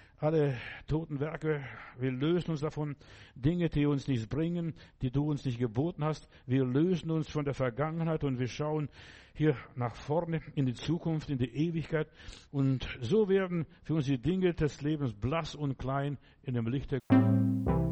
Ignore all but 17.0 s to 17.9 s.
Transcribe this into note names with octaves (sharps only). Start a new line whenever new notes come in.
A2 G3 C4
C2 C3 E3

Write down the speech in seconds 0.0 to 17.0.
alle toten Werke, wir lösen uns davon, Dinge, die uns nichts bringen, die du uns nicht geboten hast. Wir lösen uns von der Vergangenheit und wir schauen hier nach vorne in die Zukunft, in die Ewigkeit. Und so werden für uns die Dinge des Lebens blass und klein in dem Lichte